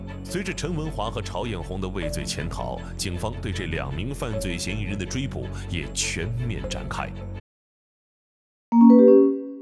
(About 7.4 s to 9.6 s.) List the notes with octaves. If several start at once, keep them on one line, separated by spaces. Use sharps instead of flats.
A#3
C#4
B4
G4
C#4